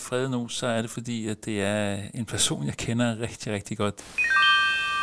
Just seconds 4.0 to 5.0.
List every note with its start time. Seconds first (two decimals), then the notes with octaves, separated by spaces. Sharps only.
4.18 D#7
4.24 A#6
4.30 G6
4.36 D6
4.42 G7